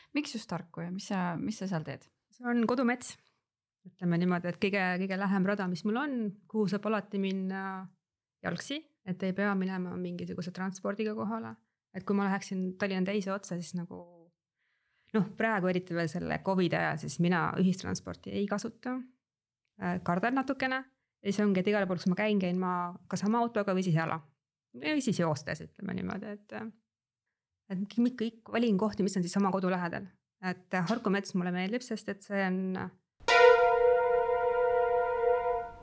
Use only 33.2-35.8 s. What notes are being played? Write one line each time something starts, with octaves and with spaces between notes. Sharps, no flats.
A#4 B4 F5